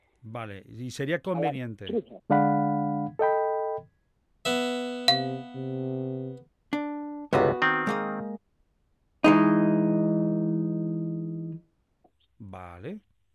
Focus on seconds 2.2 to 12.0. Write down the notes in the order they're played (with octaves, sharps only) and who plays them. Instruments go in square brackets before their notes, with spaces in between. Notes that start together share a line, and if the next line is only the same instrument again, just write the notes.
[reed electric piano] D3 G#3 D4 F5 F#5 B5
A4 D#5 G5 B5
[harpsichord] B3 E5
[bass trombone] C3 [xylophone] F5
[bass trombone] C3
[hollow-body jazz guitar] D4
[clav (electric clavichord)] G1 C#2 C3 [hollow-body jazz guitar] B3 F#4 B4
[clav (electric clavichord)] D#3 C4
[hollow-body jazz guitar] G#3 A#3 D#5
E3 G#3 D#4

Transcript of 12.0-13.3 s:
Vale.